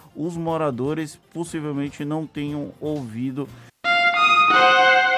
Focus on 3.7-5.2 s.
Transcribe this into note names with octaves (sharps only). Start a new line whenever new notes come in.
F5
D#6
C5 F#5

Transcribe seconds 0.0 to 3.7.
os moradores possivelmente não tenham ouvido